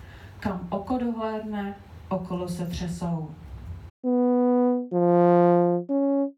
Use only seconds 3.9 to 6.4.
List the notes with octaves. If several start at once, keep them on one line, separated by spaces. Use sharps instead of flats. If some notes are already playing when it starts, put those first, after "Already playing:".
B3
F3
C#4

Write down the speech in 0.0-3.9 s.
Kam oko dohlédne, okolo se třesou.